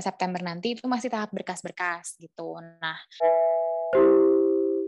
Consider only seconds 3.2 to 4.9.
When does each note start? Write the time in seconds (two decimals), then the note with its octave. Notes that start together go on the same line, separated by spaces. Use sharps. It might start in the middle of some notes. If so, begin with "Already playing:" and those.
Already playing: B4 E5 G#5
3.93 E4 G4 C5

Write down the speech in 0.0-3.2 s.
September nanti itu masih tahap berkas-berkas gitu. Nah,